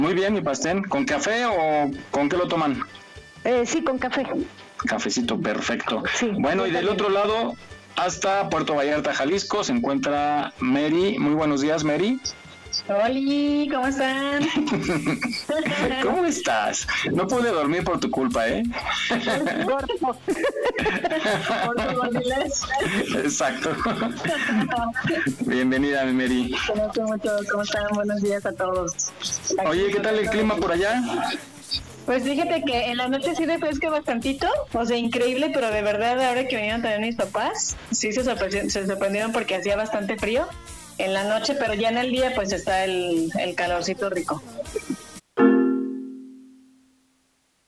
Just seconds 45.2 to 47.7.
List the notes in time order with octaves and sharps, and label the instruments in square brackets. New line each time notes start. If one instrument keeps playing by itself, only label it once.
[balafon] A3 C4 F4 G4 A#4